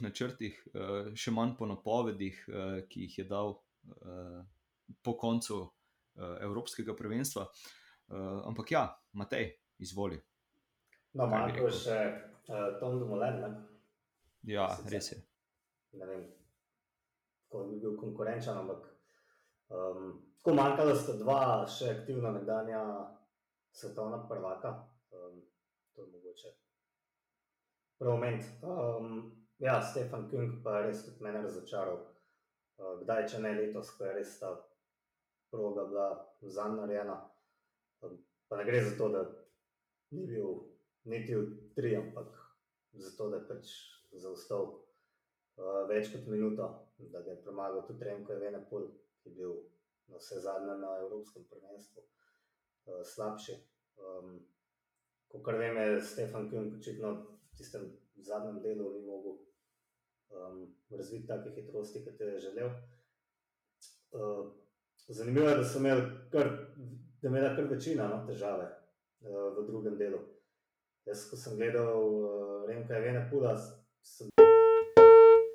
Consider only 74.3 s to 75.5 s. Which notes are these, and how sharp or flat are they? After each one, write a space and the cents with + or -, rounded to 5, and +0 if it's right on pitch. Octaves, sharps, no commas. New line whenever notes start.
A4 +35
A4 +45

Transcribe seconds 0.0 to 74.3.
načrtih, uh, še manj po napovedih, uh, ki jih je dal uh, po koncu uh, Evropskega prvenstva. Uh, ampak ja, Matej, izvoli. No, manjko je še uh, Tom Dumoulin. Ja, Sicer, res je. Ne vem, kako bi bil konkurenčen, ampak um, tako manjkalo sta dva še aktivna nekdanja svetovna prvaka. Um, to je mogoče. Moment. Um, ja, Stefan Kung pa res tudi mene razočaral. Uh, kdaj, če ne letos, ko je res ta proga bila zadnja narejena. Um, pa ne gre za to, da ni bil niti v tri, ampak zato, da je pač zaostal uh, več kot minuto, da ga je premagal tudi Remko Evenepol, ki je bil na vse zadnje na Evropskem prvenstvu uh, slabši. Um, Ko kar vem, je Stefan Kjun očitno tistem zadnjem delu ni mogel um, razviti take hitrosti, kot je želel. Uh, zanimivo je, da so imeli kar, da imela kar večina no, težave uh, v drugem delu. Jaz, ko sem gledal uh, Remka Evena Pula, sem